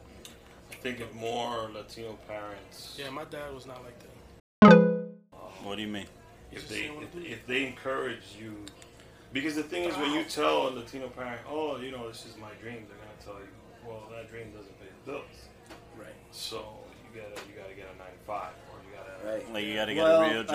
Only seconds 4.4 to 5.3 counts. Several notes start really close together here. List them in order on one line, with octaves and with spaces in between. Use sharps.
G#3 G#4 F3 B4